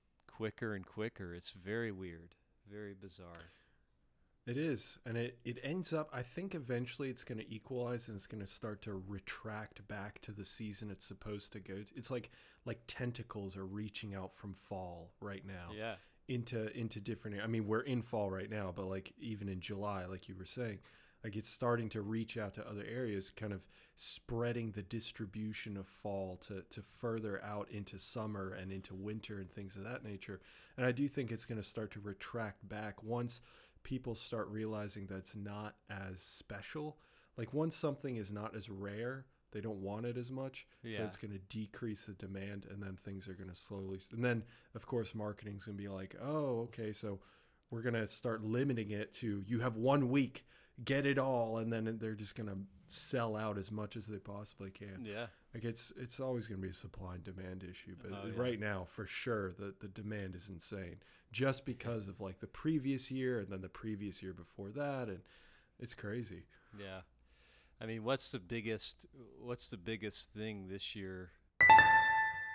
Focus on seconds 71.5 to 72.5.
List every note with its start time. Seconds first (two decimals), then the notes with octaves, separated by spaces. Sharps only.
71.61 B6
71.70 A5
71.79 A6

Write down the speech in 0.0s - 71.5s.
quicker and quicker. It's very weird, very bizarre. It is, and it it ends up. I think eventually it's going to equalize, and it's going to start to retract back to the season it's supposed to go. To. It's like like tentacles are reaching out from fall right now Yeah. into into different. I mean, we're in fall right now, but like even in July, like you were saying, like it's starting to reach out to other areas, kind of spreading the distribution of fall to to further out into summer and into winter and things of that nature. And I do think it's going to start to retract back once people start realizing that it's not as special. Like once something is not as rare, they don't want it as much, Yeah. so it's going to decrease the demand, and then things are going to slowly. And then, of course, marketing's going to be like, "Oh, okay, so we're going to start limiting it to you have one week. get it all, and then they're just going to sell out as much as they possibly can. Yeah. Like it's it's always going to be a supply and demand issue, but Oh, yeah. right now for sure the the demand is insane just because of like the previous year and then the previous year before that and it's crazy. Yeah. I mean, what's the biggest what's the biggest thing this year